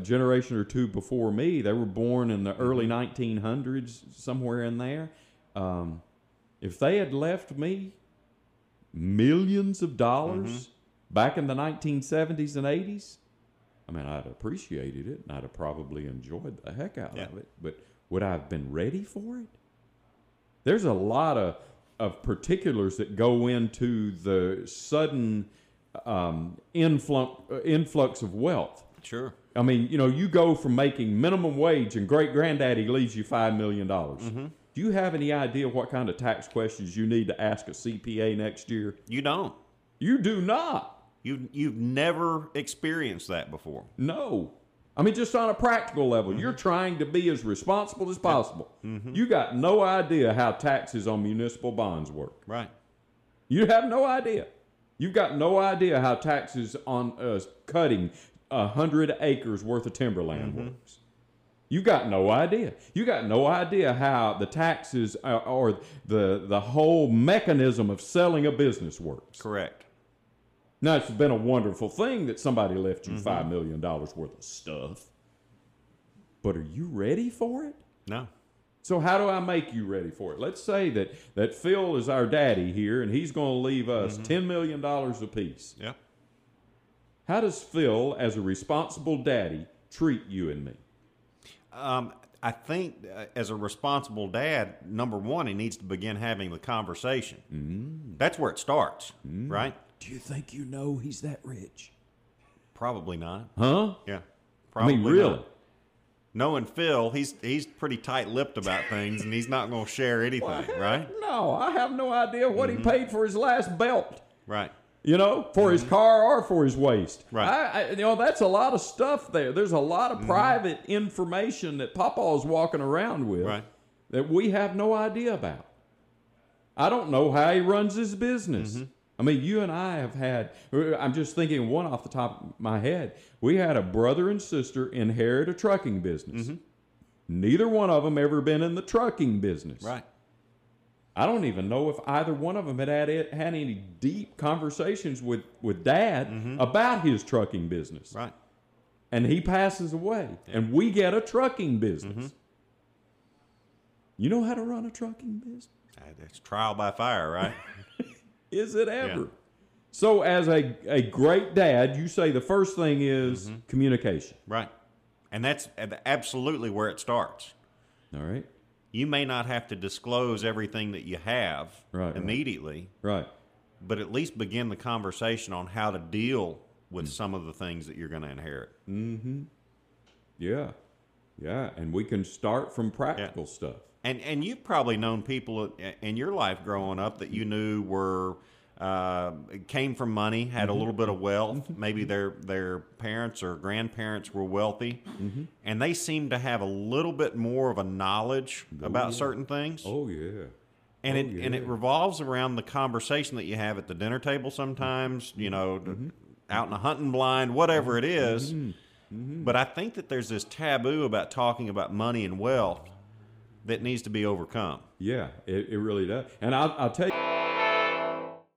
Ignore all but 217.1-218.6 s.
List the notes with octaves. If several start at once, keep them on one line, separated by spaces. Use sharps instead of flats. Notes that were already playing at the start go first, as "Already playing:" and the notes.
Already playing: G2 E3 A3 C4
A4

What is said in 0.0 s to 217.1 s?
generation or two before me. They were born in the early 1900s, somewhere in there. Um, if they had left me millions of dollars back in the 1970s and 80s, I mean, I'd appreciated it and I'd have probably enjoyed the heck out Yeah. of it. But would I have been ready for it? There's a lot of, of particulars that go into the sudden um, influx, uh, influx of wealth. Sure. I mean, you know, you go from making minimum wage and great granddaddy leaves you $5 million. Do you have any idea what kind of tax questions you need to ask a CPA next year? You don't. You do not. You you've never experienced that before. No. I mean, just on a practical level, mm-hmm. you're trying to be as responsible as possible. Mm-hmm. You got no idea how taxes on municipal bonds work. Right. You have no idea. You've got no idea how taxes on uh, cutting a hundred acres worth of timberland mm-hmm. works. You got no idea. You got no idea how the taxes uh, or the the whole mechanism of selling a business works. Correct. Now it's been a wonderful thing that somebody left you five million dollars worth of stuff. But are you ready for it? No. So how do I make you ready for it? Let's say that that Phil is our daddy here, and he's going to leave us ten million dollars apiece. Yeah. How does Phil, as a responsible daddy, treat you and me? Um, I think uh, as a responsible dad, number one, he needs to begin having the conversation. Mm. That's where it starts, right? Do you think you know he's that rich? Probably not. Huh? Yeah. I Probably mean, really? not. Knowing Phil, he's he's pretty tight-lipped about things, and he's not going to share anything, right? No, I have no idea what he paid for his last belt. Right. You know, for his mm-hmm. car or for his waist. Right. I, I, you know, that's a lot of stuff there. There's a lot of mm-hmm. private information that Papa's walking around with Right. that we have no idea about. I don't know how he runs his business. Mm-hmm. I mean, you and I have had, I'm just thinking one off the top of my head. We had a brother and sister inherit a trucking business. Neither one of them ever been in the trucking business. Right. I don't even know if either one of them had had, had any deep conversations with, with dad mm-hmm. about his trucking business. Right. And he passes away, and we get a trucking business. Mm-hmm. You know how to run a trucking business? It's trial by fire, right? Is it ever? Yeah. So, as a, a great dad, you say the first thing is mm-hmm. communication. right. And that's absolutely where it starts. All right? You may not have to disclose everything that you have Right, immediately, Right. but at least begin the conversation on how to deal with hmm. some of the things that you're going to inherit. Mm-hmm. Yeah. Yeah. And we can start from practical stuff. And and you've probably known people in your life growing up that you knew were uh, came from money, had a mm-hmm. little bit of wealth. Mm-hmm. Maybe their their parents or grandparents were wealthy, mm-hmm. and they seem to have a little bit more of a knowledge oh, about certain things. Oh, yeah. and oh, it oh, and it revolves around the conversation that you have at the dinner table. Sometimes you know, Mm-hmm. out in a hunting blind, whatever it is. But I think that there's this taboo about talking about money and wealth that needs to be overcome. Yeah, it, it really does. And I'll, I'll tell